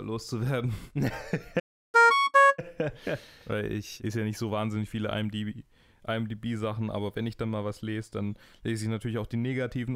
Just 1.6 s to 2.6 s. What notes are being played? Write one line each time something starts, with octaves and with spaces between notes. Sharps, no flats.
A#4
C#6
C#5